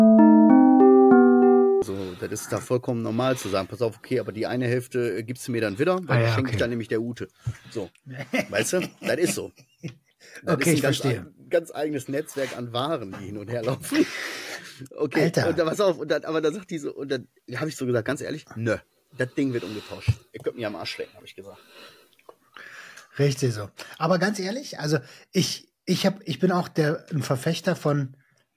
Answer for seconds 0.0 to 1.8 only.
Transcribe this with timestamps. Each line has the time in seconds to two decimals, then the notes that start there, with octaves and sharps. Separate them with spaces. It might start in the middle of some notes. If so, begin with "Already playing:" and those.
Already playing: A3
0.19 D#4
0.50 C4
0.80 G4
1.11 B3
1.42 G4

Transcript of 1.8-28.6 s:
So, das ist da vollkommen normal zu sagen, pass auf, okay, aber die eine Hälfte äh, gibst du mir dann wieder, weil Ah, ja, schenke okay. ich dann nämlich der Ute. So, weißt du, das ist so. Das Okay, ist ein ich ganz, verstehe. ein ganz eigenes Netzwerk an Waren, die hin und her laufen. Okay, Alter. und dann, pass auf, und dann, aber da sagt die so, und dann habe ich so gesagt, ganz ehrlich, nö, das Ding wird umgetauscht. Ihr könnt mich am Arsch lecken, habe ich gesagt. Richtig so. Aber ganz ehrlich, also ich, ich hab, ich bin auch der ein Verfechter von